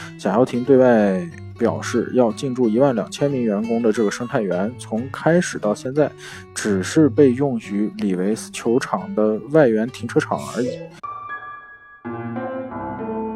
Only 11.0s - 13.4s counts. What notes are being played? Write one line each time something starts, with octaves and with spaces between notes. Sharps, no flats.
D6
G#6
A#2
C4
C2
A3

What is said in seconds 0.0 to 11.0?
贾跃亭对外。表示要进驻一万两千名员工的这个生态园，从开始到现在，只是被用于里维斯球场的外援停车场而已。